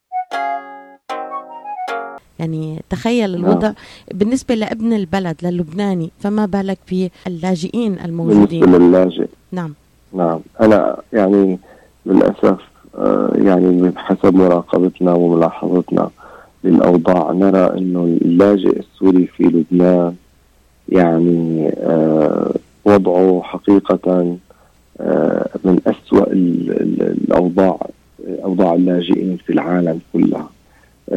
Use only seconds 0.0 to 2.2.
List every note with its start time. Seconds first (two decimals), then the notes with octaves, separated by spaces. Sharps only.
0.12 F#5
0.31 F#3 C#4 G#4 F5
1.09 D#3 F#3 C4 C6
1.30 C#6
1.49 A#5
1.63 G#5
1.76 F#5
1.88 C#3 F#3 A#3 F5